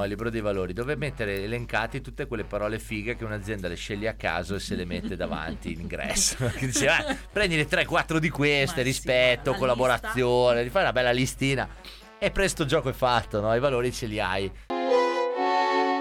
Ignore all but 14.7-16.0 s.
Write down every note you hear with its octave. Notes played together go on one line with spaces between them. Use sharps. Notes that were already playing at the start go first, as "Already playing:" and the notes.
Already playing: C4 F4 G#4
B4
C#4 F#4 A4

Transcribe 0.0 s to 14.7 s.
Il libro dei valori, dove mettere elencati tutte quelle parole fighe che un'azienda le sceglie a caso e se le mette davanti in ingresso. Che dice, "Ah, prendi le 3-4 di queste, Ma sì, rispetto, la collaborazione, ti fai una bella listina. E presto gioco è fatto, no? I valori ce li hai.